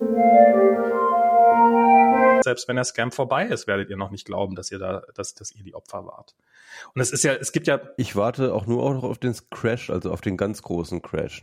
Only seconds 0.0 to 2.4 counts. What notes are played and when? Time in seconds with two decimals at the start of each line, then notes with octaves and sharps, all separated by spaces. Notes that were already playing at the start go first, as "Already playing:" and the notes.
Already playing: A3 A#3 C4
0.12 F5
0.32 D5
0.52 G4
0.72 A#4
0.92 C6
1.11 F5
1.32 A#4
1.52 A#3 A#5
1.72 G5
1.91 E5
2.11 C4 C5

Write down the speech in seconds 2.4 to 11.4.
Selbst wenn der Scam vorbei ist, werdet ihr noch nicht glauben, dass ihr da, dass, dass ihr die Opfer wart. Und es ist ja, es gibt ja. Ich warte auch nur auch noch auf den Crash, also auf den ganz großen Crash,